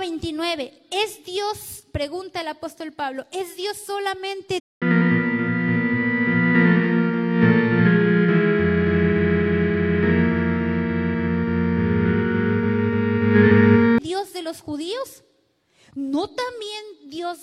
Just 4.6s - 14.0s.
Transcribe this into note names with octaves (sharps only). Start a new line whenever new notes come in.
F3 B3
A#3
B3
A#2
F3
A#2
A#2
F3
F3 A#3
A3
A#3
F3
F3
A#2 A3
F3
G#3
F3
E3 G#3
F2
E3
F2
E3
F2
E3 A#3
F2
E3
F2
F2
F2
G#2
F#3
G#2
G#2
G#2
G#2
G#3
A3
G#2 A#3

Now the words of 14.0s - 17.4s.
Dios de los judíos? ¿No también Dios